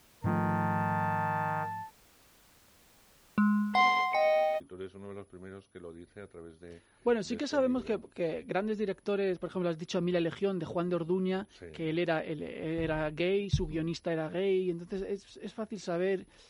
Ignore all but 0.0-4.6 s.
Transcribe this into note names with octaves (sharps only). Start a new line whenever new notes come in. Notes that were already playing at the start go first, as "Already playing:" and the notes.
G#2 D#3 F3 A3 A5
G#3
F#5 C6
D#5 G5 C#7